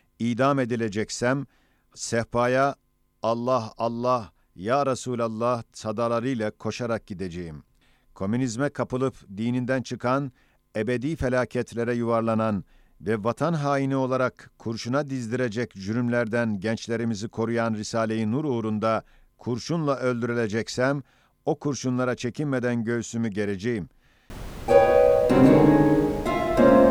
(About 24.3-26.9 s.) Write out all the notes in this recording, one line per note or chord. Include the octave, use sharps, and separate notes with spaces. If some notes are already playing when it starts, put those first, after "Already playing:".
B4 C#5 D#5 G5
G2 C#3 F#3 C4 F#4 G4
D3 D#3 G#3 C4 C#4
F4 E5 F5
G#3 A#3 C#4 F4 C5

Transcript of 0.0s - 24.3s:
idam edileceksem, sehpaya Allah Allah ya Resulallah sadalarıyla koşarak gideceğim. Komünizme kapılıp dininden çıkan, ebedi felaketlere yuvarlanan ve vatan haini olarak kurşuna dizdirecek cürümlerden gençlerimizi koruyan Risale-i Nur uğrunda kurşunla öldürüleceksem, o kurşunlara çekinmeden göğsümü gereceğim.